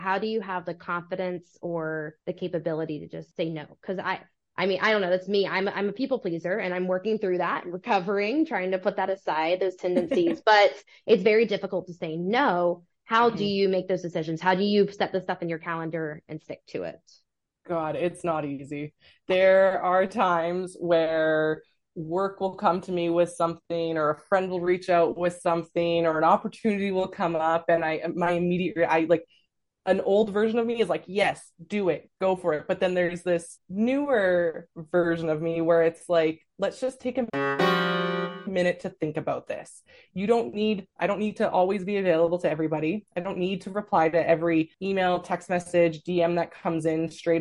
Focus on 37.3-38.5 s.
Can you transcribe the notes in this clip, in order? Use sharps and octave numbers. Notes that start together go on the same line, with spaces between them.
C#3
F3 G3 F#4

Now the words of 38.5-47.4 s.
minute to think about this. You don't need, I don't need to always be available to everybody. I don't need to reply to every email, text message, DM that comes in straight